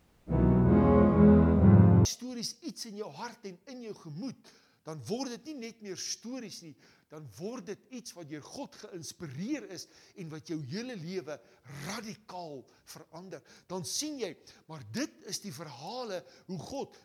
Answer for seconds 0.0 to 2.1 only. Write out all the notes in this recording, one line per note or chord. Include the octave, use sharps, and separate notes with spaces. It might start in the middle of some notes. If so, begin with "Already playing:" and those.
C2 B2 D#3 E3 F#3 B3
E2 F3 G#3 C#4
E2 E3 G#3
F2 G#2 C3 G3